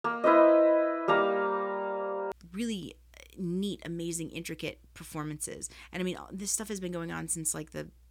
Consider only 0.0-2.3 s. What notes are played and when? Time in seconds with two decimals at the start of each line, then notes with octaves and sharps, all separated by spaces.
0.04 A#3
0.24 E4 B4 C5 D#5
1.08 G3 A#3 F5 A#5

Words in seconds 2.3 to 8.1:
really neat, amazing, intricate performances. And I mean, this stuff has been going on since like the